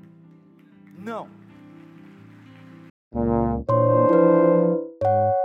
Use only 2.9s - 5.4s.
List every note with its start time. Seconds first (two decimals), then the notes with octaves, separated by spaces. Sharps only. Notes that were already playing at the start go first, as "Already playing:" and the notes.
3.13 C#2 A#2
3.69 A#2 E3 D4 C5 C#5 C6
4.09 F3 E4 B4
5.01 G#2 C#5 F#5